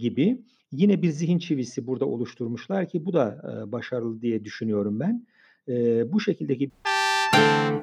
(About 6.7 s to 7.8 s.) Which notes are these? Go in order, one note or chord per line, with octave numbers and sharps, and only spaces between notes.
G4 A5
D3 E3 A3 C4 F5 G5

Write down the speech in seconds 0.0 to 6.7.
gibi yine bir zihin çivisi burada oluşturmuşlar ki bu da e, başarılı diye düşünüyorum ben. E, bu şekildeki